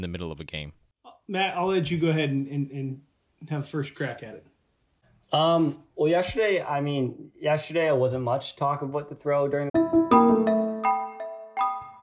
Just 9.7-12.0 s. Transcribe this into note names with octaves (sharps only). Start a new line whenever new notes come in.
E4 E5
E4
A#3 G5 B5 D#6
A3
E5
G5 B5 D#6
E5
G5 B5 D#6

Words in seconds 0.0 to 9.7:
the middle of a game? Matt, I'll let you go ahead and, and, and have first crack at it. Um, well, yesterday, I mean, yesterday it wasn't much talk of what to throw during